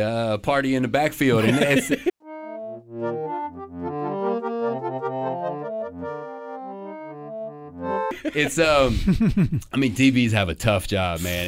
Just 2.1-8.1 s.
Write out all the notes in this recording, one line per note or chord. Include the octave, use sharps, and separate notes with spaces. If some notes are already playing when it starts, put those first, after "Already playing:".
D#4
A3
A#2
A#2
D#3 A#4 D5
D4
F4
F2
G4
F2
D3 F4 A4
G3 F4 A4
A#3 G4 A#4
A#3 G4 A#4
C3 A#4 D5
C3 F4 A4
C3 G4 A#4
F3 A4 C5
D3 C5 D#5
A3 A#4 D5
F2 A#4 D5
D3 A#4 D5
C4
C4
G3
D#4
D3
A3
D3
F2
G3 A4 C5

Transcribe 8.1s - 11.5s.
it's um. I mean, DBs have a tough job, man.